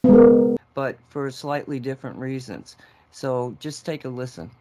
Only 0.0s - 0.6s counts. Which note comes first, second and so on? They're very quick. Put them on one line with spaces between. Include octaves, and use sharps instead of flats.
B3 G#3 A#4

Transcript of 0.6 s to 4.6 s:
but for slightly different reasons. So just take a listen.